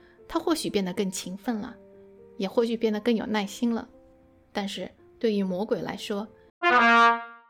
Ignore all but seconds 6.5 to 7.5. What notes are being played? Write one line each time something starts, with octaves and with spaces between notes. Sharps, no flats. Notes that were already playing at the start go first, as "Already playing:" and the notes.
F4
B3
A#3